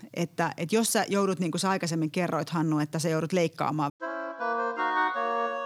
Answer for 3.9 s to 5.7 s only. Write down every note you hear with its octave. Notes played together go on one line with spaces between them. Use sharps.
C#4 E4 C5
A#3 B4
C5
D#4 F#4 F5
F#5
A#3 C#5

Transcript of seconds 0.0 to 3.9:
Että, että jos sä joudut, niin kuin sä aikaisemmin kerroit Hannu, että sä joudut leikkaamaan